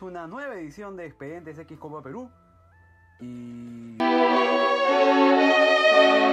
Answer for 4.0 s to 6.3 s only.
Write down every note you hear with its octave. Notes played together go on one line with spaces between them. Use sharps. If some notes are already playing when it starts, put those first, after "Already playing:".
Already playing: B3 E4 G4
C#5
C#4 F#4 A4
D#5
A3 C#4 F#4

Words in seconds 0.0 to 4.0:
una nueva edición de Expedientes X Copa Perú. Y